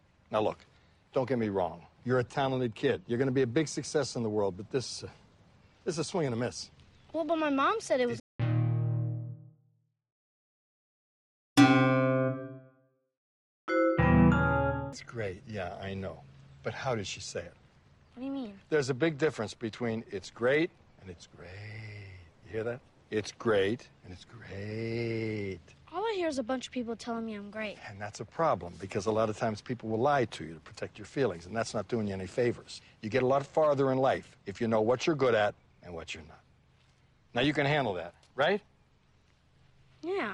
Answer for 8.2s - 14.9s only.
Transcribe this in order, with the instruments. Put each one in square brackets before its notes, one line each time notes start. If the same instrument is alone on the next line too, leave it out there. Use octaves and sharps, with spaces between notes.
[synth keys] A#2 D#3
[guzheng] C3 [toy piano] C#4
[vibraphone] E4 F#4 C5
[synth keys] D#2 A#2 C#3 [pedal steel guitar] E3 [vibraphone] G3 B3
[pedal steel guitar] C#4 G#4 F6 [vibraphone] A5